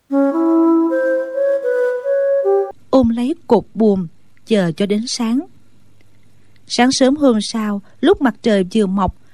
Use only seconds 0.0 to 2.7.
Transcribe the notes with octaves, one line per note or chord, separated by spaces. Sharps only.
C#4
E4
C5
C#5
B4
C#5
G4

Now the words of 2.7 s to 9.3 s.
ôm lấy cột buồm, chờ cho đến sáng. Sáng sớm hôm sau, lúc mặt trời vừa mọc,